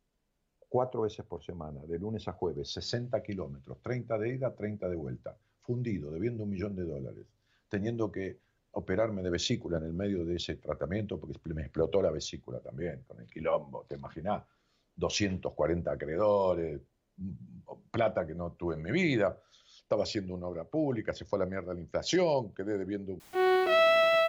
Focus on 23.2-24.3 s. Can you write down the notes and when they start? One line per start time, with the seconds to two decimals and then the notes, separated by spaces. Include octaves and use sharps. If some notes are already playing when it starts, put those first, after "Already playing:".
23.35 F#4
23.69 E5